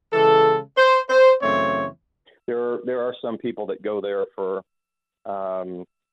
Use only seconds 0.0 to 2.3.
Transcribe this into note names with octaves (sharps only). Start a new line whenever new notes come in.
C#3 E3 G#3 A4
C5
C5
F#2 C#3 E3 A3 C4 C#5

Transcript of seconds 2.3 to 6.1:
There are, there are some people that go there for, um,